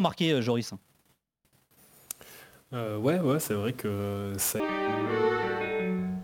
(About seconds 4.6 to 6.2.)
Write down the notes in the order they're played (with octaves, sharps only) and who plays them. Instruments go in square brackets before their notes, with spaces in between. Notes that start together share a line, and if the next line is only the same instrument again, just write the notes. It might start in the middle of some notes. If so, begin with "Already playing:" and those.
Already playing: [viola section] D#4 G4
[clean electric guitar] G3
A2
[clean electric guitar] A#3 [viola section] F#4 A4
[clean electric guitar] A2
G3
D#4
F#3
F#2